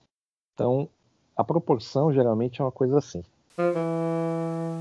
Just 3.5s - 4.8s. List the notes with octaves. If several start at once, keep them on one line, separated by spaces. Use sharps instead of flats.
F3
E3